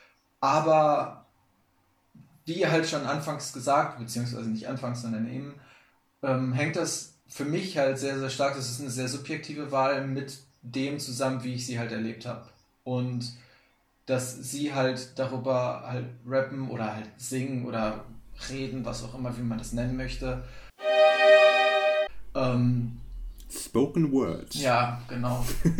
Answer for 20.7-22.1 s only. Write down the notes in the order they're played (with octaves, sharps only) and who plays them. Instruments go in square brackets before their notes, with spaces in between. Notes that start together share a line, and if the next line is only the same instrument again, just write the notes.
[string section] G4 D#5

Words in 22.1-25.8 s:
Ähm, Spoken Word. Ja, genau.